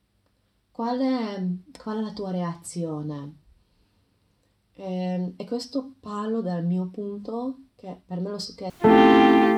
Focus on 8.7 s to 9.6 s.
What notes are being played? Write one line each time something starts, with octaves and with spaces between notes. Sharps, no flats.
A3 C4 C#4 E4 F4 G4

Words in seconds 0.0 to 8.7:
qual è, qual è la tua reazione? E, ehm, e questo parlo dal mio punto, che per me lo so che è